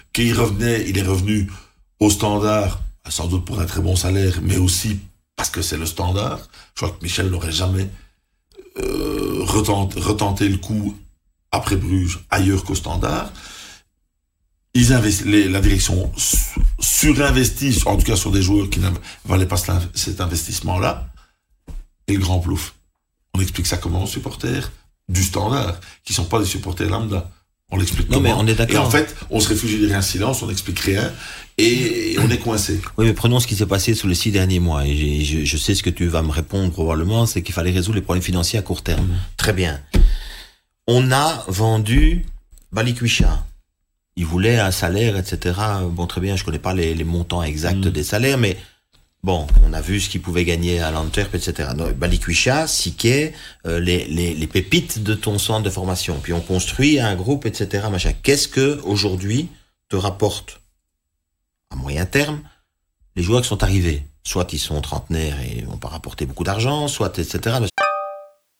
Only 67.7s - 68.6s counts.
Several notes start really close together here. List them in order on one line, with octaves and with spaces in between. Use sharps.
G5 D5 D#6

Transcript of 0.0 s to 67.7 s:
Qu'il revenait, il est revenu au standard, sans doute pour un très bon salaire, mais aussi parce que c'est le standard. Je crois que Michel n'aurait jamais euh, retenté, retenté le coup après Bruges ailleurs qu'au standard. Ils les, la direction surinvestissent, en tout cas sur des joueurs qui ne valaient pas cet investissement-là. Et le grand plouf. On explique ça comment aux supporters du standard, qui sont pas des supporters lambda. On l'explique Non, mais on est d'accord. Et en fait, on se réfugie derrière un silence, on n'explique rien, et on est coincé. Oui, mais prenons ce qui s'est passé sur les six derniers mois. Et je, je, sais ce que tu vas me répondre probablement, c'est qu'il fallait résoudre les problèmes financiers à court terme. Mm. Très bien. On a vendu Balikwisha. Il voulait un salaire, etc. Bon, très bien, je connais pas les, les montants exacts mm. des salaires, mais Bon, on a vu ce qu'il pouvait gagner à l'Antwerp, etc. Balikwisha, Siké, euh, les, les, les, pépites de ton centre de formation. Puis on construit un groupe, etc. Machin. Qu'est-ce que aujourd'hui te rapporte à moyen terme les joueurs qui sont arrivés? Soit ils sont trentenaires et n'ont pas rapporté beaucoup d'argent, soit etc.